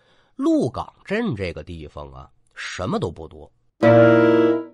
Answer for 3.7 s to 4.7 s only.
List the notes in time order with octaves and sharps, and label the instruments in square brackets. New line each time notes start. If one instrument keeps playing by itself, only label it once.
[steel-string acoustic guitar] A#2 [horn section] D#4 E4 A#4